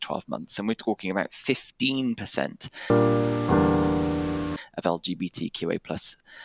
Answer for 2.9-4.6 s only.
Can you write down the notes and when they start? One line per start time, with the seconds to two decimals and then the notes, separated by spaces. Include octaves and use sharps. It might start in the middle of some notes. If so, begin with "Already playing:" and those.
Already playing: A#2 G3 A#3 D4
3.48 E2 D3 G3 A#3 D4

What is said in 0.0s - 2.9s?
12 months. And we're talking about 15%